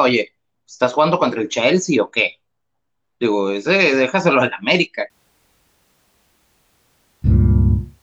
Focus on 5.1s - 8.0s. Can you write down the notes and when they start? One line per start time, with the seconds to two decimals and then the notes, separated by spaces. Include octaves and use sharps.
7.24 C#2 G2 A#2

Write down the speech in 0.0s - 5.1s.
oye, ¿estás jugando contra el Chelsea o qué? Digo, ese, déjaselo al América,